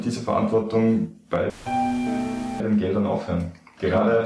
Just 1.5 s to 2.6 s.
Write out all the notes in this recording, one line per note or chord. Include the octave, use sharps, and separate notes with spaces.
B2 G5
A3 D#4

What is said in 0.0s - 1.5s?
diese Verantwortung bei